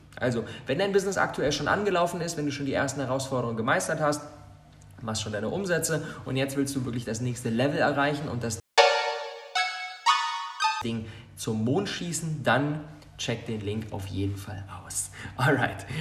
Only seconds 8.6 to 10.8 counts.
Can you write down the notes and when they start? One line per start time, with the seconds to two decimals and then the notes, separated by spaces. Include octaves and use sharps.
8.78 A#4 C#5 D5 F#5 G#5 A5
9.55 F#5 E6 G#6 C#7
10.06 A#5 B5 C#6 D#6 F#6 A6
10.60 A5 D#6 G6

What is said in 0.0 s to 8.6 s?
Also, wenn dein Business aktuell schon angelaufen ist, wenn du schon die ersten Herausforderungen gemeistert hast, machst schon deine Umsätze und jetzt willst du wirklich das nächste Level erreichen und das